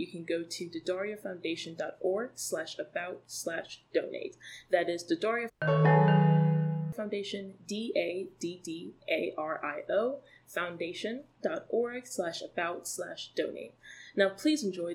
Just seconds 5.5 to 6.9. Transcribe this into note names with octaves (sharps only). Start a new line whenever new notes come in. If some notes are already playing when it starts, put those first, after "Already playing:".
D#3
A4 C#5
F#3 G#4 B4
D#3